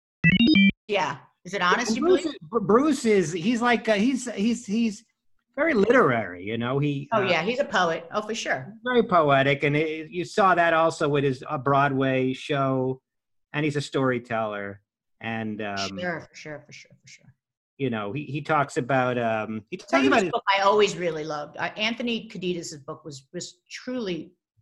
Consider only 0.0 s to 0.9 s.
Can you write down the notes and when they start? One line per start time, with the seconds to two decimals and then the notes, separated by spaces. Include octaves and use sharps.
0.24 E3
0.32 F#3
0.40 A#3
0.47 D#4
0.55 G3